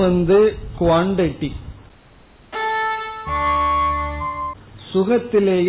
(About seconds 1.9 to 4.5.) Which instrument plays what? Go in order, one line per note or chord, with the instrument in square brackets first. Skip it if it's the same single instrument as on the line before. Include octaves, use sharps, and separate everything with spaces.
[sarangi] A4
[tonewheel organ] D2 [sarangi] D4 [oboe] C#6
[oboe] C6